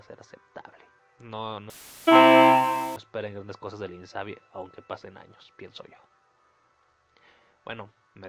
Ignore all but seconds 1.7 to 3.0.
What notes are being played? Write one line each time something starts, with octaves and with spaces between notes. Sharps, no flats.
C3 C4 E4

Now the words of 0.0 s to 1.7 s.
ser aceptable. No, no